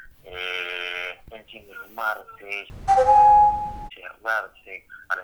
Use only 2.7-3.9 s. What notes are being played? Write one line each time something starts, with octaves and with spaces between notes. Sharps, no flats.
G5
C5
G#5